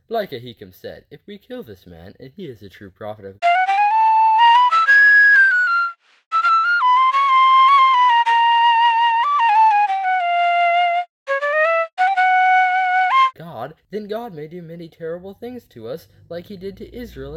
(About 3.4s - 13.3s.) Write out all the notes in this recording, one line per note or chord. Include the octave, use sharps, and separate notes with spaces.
F5
F#5
G5
G#5
A5
A#5
B5
E6
G#6
G6
F#6
F6
E6
F6
E6
F6
B5
C6
C#6
C6
C#6
C6
B5
A#5
A#5
D6
A#5
G#5
A5
G#5
G5
F#5
F5
C#5
D5
D#5
E5
F#5
G5
F#5
C6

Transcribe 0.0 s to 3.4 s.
Like Ahikam said, if we kill this man, and he is a true prophet of